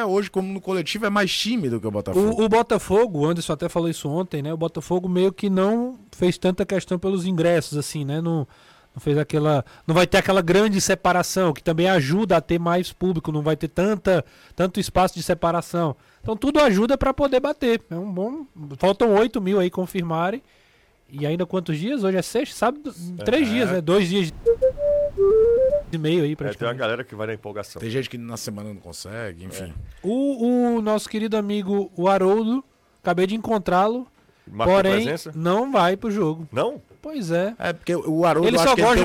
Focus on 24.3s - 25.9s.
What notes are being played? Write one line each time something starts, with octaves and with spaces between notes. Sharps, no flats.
A#4
C5
D5
G4
A4
A#4
C5
D5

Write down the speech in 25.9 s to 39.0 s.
e meio aí, praticamente. É, tem uma galera que vai na empolgação. Tem gente que na semana não consegue, enfim. É. O, o nosso querido amigo, o Haroldo, acabei de encontrá-lo, porém presença? não vai pro jogo. Não? Pois é. É porque o Haroldo ele só gosta tem